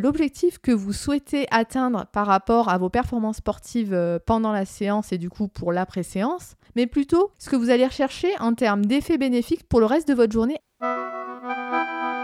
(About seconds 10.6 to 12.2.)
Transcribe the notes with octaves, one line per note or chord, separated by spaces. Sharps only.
B3 E5
F#4
F#4
B3
B3
G5
B3
E4 G5
E4
B3